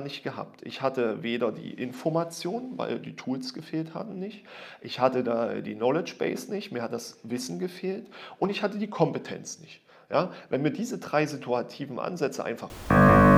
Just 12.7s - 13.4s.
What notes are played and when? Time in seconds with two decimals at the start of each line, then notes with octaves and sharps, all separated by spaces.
12.90 G1
13.09 G1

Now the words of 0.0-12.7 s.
nicht gehabt. Ich hatte weder die Information, weil die Tools gefehlt hatten nicht, ich hatte da die Knowledge Base nicht, mir hat das Wissen gefehlt und ich hatte die Kompetenz nicht. Ja? Wenn mir diese drei situativen Ansätze einfach